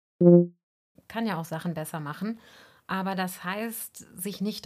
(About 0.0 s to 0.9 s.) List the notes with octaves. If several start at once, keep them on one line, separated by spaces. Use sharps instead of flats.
F3